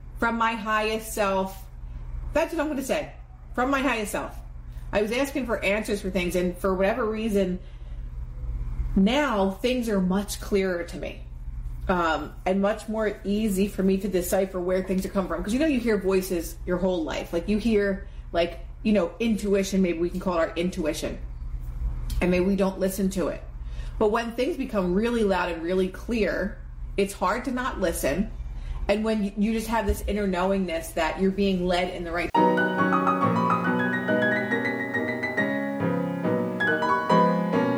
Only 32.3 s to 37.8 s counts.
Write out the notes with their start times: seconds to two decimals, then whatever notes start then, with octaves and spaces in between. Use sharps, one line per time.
32.34 D#3 F#3 B3 D#4 A#5
32.57 F#6
32.78 D#3 F#3 C#4 C#6
32.93 D#6
33.07 D#6
33.21 A#2 F3 A#3 C#6
33.36 B5
33.50 D#6
33.64 B2 F#3 B3 F#6
33.79 G#6
33.93 A#6
34.08 B2 G#3 B3 D#4 F#6
34.22 G#6
34.31 A#6
34.36 B6
34.50 B2 A#3 C#4 A#6
34.65 B6
34.79 A#6
34.94 B2 A#3 D#4 A#6
35.08 B6
35.23 B6
35.37 C#3 G#3 C#4 A#6
35.80 C#3 F3 B3
36.23 A#2 F#3 B3 D#4
36.60 G#6
36.67 D#3 A#3 D#4 F#6
36.82 B5
36.89 C#6
37.09 F3 G#3 B3 B5
37.53 B2 A#3 C#4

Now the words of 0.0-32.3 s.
from my highest self. That's what I'm going to say. from my highest self. I was asking for answers for things, and for whatever reason, now things are much clearer to me. Um, and much more easy for me to decipher where things are coming from. Because you know, you hear voices your whole life. Like you hear, like, you know, intuition, maybe we can call it our intuition. And maybe we don't listen to it. But when things become really loud and really clear, it's hard to not listen. And when you just have this inner knowingness that you're being led in the right